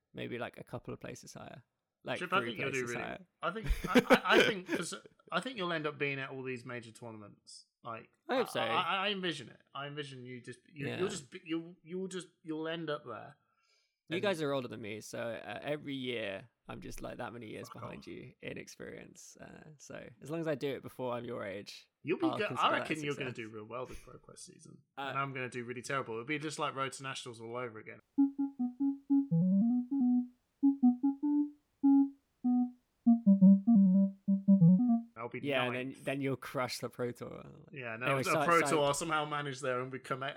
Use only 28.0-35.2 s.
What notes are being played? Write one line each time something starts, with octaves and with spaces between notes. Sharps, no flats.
C#4
C#4
B3
C#4
C#4
E3
F#3
G3
A#3
B3
C#4
B3
C#4
B3
C#4
D4
C#4
B3
A#3
G3
F#3
G3
A#3
G3
F#3
G3
G3
G3
E3
F#3
B3
A#3